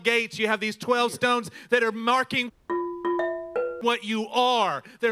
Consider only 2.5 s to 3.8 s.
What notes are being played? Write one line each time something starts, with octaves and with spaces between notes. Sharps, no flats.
F4
F4
E5
B4